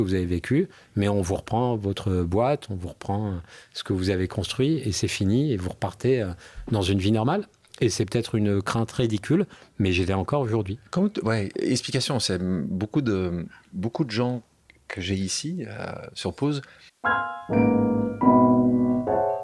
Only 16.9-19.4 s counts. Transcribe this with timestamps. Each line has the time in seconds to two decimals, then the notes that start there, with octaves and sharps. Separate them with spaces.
17.04 F5 G#5 C6 E6 F6 G#6
17.49 A1 G#2 A#3 B4 D7
18.21 G#1 B2 B5
19.07 G#4 C5 C#5 E5 F#5 A5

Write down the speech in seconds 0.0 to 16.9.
vous avez vécu, mais on vous reprend votre boîte, on vous reprend euh, ce que vous avez construit et c'est fini et vous repartez euh, dans une vie normale. Et c'est peut-être une crainte ridicule, mais j'ai encore aujourd'hui. Ouais, explication, c'est beaucoup de, beaucoup de gens que j'ai ici euh, sur pause